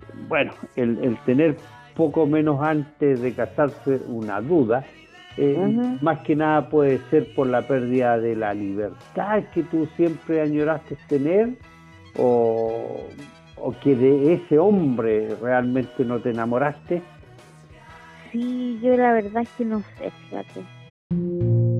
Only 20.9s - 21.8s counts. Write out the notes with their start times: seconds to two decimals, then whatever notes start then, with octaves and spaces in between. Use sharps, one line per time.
21.11 F3
21.41 A#2